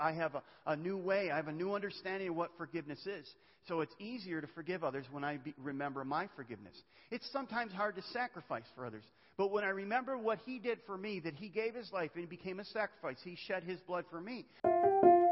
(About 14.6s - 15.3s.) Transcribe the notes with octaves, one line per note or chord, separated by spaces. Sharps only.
F4 E5
F5
G4
G5
F4 F5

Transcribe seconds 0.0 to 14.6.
I have a, a, new way. I have a new understanding of what forgiveness is. So it's easier to forgive others when I be, remember my forgiveness. It's sometimes hard to sacrifice for others. But when I remember what He did for me, that He gave His life and became a sacrifice, He shed His blood for me,